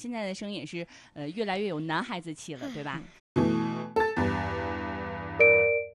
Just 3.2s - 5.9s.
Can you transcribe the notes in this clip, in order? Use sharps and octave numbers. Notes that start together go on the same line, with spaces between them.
B2 E3 A3
A4 A6
E2 G2
A#4 D5 D7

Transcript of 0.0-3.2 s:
现在的声音也是呃越来越有男孩子气了，对吧？